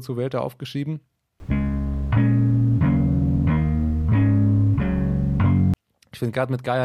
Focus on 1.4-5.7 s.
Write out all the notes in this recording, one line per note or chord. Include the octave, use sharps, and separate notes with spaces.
C#2 C#3 G#3
A#2 G#3 C#4
D#2 C#3 F#3 A#3
D#2 D#3 A#3
G#2 G#3 C#4
C#2 C#3 F#3
F#2 C#3 F#3 A#3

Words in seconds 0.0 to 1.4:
zu Welter aufgeschrieben.